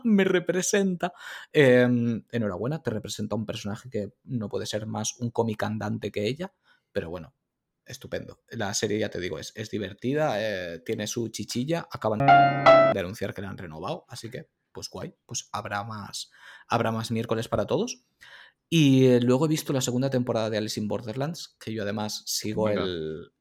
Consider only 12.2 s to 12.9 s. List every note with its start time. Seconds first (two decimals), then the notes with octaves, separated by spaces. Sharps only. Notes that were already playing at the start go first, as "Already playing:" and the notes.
Already playing: C#3
12.28 F5
12.66 E5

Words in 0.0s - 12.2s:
me representa! Eh, enhorabuena, te representa un personaje que no puede ser más un cómic andante que ella, pero bueno, estupendo. La serie, ya te digo, es, es divertida, eh, tiene su chichilla, acaban